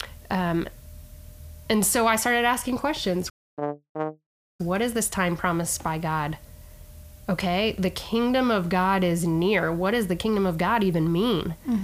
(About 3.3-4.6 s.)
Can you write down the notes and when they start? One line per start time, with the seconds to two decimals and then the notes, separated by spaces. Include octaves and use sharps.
3.58 D3
3.95 D#3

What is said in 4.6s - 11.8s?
What is this time promised by God? Okay, the kingdom of God is near. What does the kingdom of God even mean?